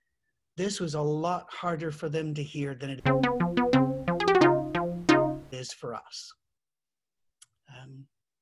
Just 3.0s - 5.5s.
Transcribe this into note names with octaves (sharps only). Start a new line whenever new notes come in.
C#3 C4
B3
F3
B3
C#3 C4
F3
G#4
G4
F#4
C#3 D#4 F4
F3
C#3 D#4 F4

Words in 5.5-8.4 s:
is for us. Um,